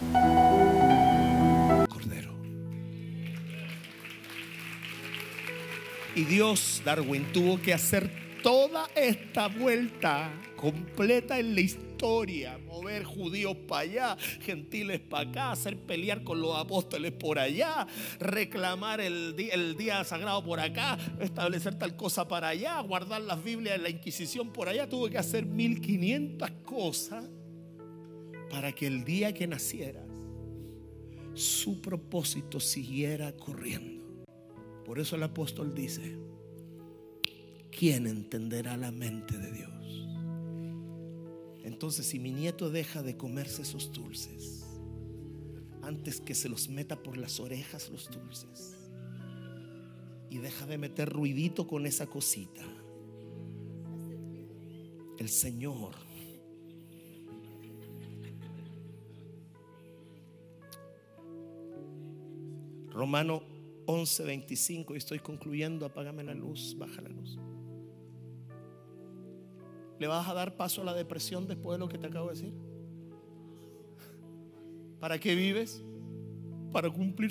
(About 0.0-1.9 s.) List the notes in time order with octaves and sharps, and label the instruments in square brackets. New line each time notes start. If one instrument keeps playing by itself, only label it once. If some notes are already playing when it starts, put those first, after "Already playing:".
Already playing: [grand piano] E2
[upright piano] F#5
[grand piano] E3
[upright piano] F#5
[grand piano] G3
[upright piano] F#5
[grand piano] C3 [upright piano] F#5
[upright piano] G5
F#5
[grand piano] E2
E3
[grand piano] G3 [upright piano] E5